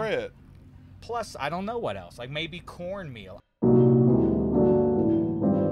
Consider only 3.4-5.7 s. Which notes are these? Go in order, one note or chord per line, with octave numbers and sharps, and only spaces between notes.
C2 A#2 F#3 A#3 D#4
D2 C3 E3 G#3
G2 D3 F#3 A#3 D4
A2 E3 G3
G2 D#3 G3 C4 F4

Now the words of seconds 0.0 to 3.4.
a bread, Plus, I don't know what else. Like maybe cornmeal.